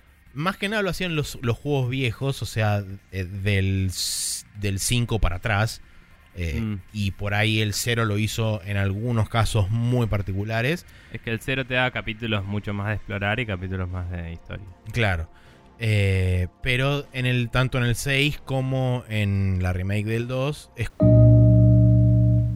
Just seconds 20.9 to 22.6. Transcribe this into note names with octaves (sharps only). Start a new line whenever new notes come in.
C2 A#2 F#3 D4 D#5